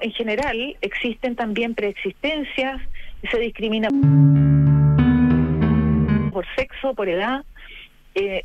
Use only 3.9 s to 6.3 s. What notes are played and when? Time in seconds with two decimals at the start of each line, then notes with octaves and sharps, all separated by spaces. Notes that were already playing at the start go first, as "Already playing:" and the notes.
Already playing: C#4
4.03 D3
4.35 D2
4.66 D3
4.98 D#2 B3
5.30 D#2
5.61 D#2 A3
5.93 D3
6.08 G#3